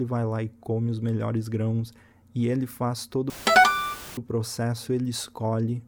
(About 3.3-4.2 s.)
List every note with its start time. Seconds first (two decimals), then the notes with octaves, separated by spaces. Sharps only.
3.47 E5
3.56 F#5
3.65 D6